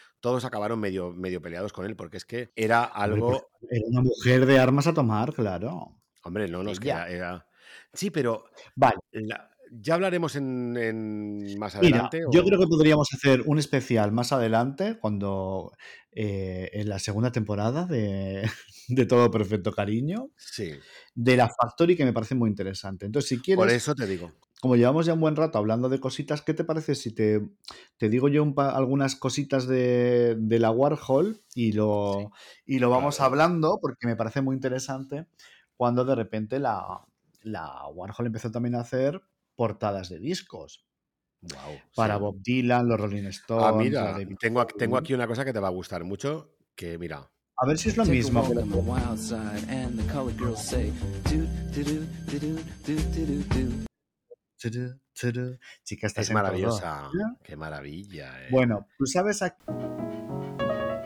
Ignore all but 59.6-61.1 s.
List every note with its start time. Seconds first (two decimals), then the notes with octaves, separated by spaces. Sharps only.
59.68 B2 G#3 D#4
59.83 D#4
59.98 A#2 G#3 E4
60.29 C#3 F#3
60.59 A#2 G#3 C#5
60.69 D#5
60.80 C#5
60.89 E5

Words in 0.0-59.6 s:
todos acabaron medio, medio peleados con él, porque es que era algo... pues, era una mujer de armas a tomar, claro. Hombre, no, no, es que Ella. era, Sí, pero Vale, la- ya hablaremos en, en- más mira, adelante. yo creo que podríamos hacer un especial más adelante, cuando eh, en la segunda temporada de, de Todo Perfecto Cariño, Sí, de la Factory, que me parece muy interesante. Entonces, si quieres, por eso te digo. como llevamos ya un buen rato hablando de cositas, ¿qué te parece si te, te digo yo un pa- algunas cositas de, de la Warhol y lo, y lo vamos hablando? Porque me parece muy interesante cuando de repente la, Warhol empezó también a hacer portadas de discos. Para. Bob Dylan, los Rolling ah, Stones. Ah, mira, tengo, aquí una cosa que te va a gustar mucho, que mira, a ver si es lo mismo. Chica, estás es maravillosa. Qué maravilla. Eh. Bueno, tú sabes,